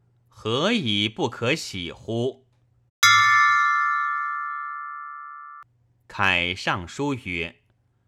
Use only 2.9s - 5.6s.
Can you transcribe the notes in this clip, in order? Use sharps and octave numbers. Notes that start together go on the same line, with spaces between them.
D6 E6 F6 A6 C7 C#7